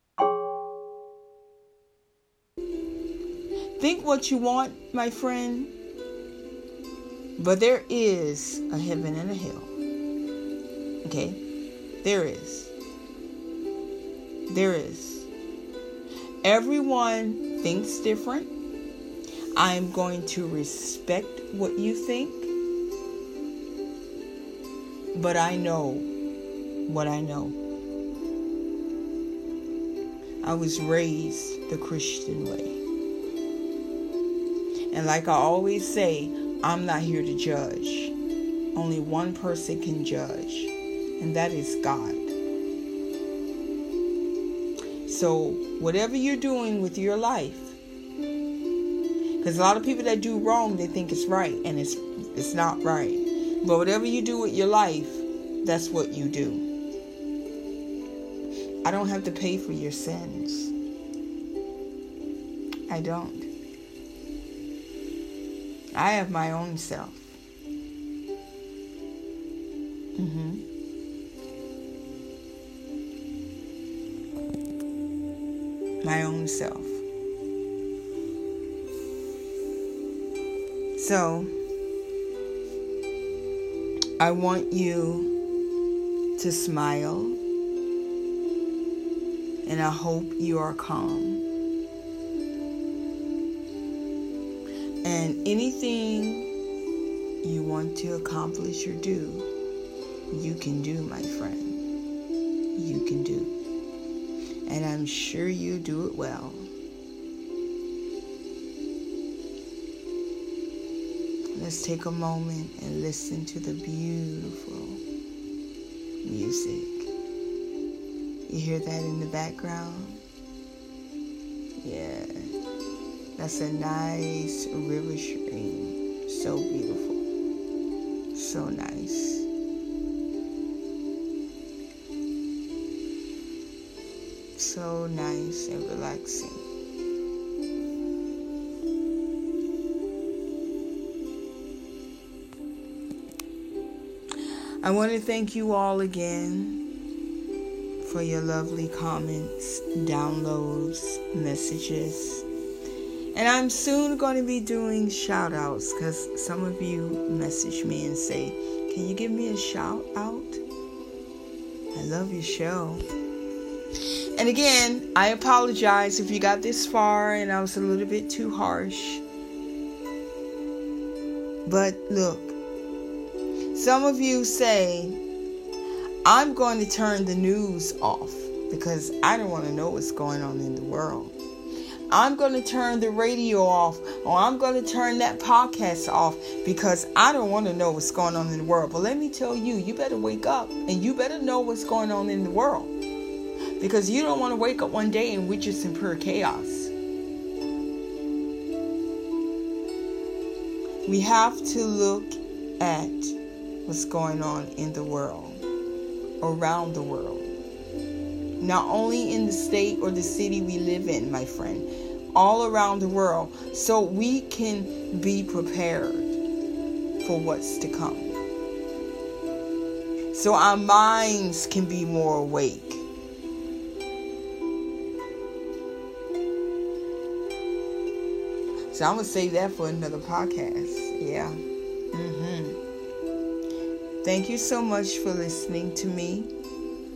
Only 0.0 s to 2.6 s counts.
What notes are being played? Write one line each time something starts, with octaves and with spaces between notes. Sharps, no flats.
G#4 C#5 G5 C6 C#6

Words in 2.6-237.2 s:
Think what you want, my friend, but there is a heaven and a hell. Okay? There is. There is. Everyone thinks different. I'm going to respect what you think. But I know what I know. I was raised the Christian way. And like I always say, I'm not here to judge. Only one person can judge, and that is God. So, whatever you're doing with your life, because a lot of people that do wrong, they think it's right, and it's it's not right. But whatever you do with your life, that's what you do. I don't have to pay for your sins. I don't. I have my own self. Mm-hmm. my own self. So, I want you to smile, and I hope you are calm. And anything you want to accomplish or do, you can do, my friend. You can do and I'm sure you do it well. Let's take a moment and listen to the beautiful music. You hear that in the background? Yeah. That's a nice river stream. So beautiful. So nice. so nice and relaxing. I want to thank you all again for your lovely comments, downloads, messages. And I'm soon going to be doing shout outs because some of you message me and say, Can you give me a shout out? I love your show. And again, I apologize if you got this far and I was a little bit too harsh. But look, some of you say, I'm going to turn the news off because I don't want to know what's going on in the world. I'm going to turn the radio off or I'm going to turn that podcast off because I don't want to know what's going on in the world. But let me tell you, you better wake up and you better know what's going on in the world because you don't want to wake up one day and we're just in pure chaos. We have to look at what's going on in the world, around the world. Not only in the state or the city we live in, my friend, all around the world so we can be prepared for what's to come. So our minds can be more awake. So I'm gonna save that for another podcast. Yeah. Thank you so much for listening to me.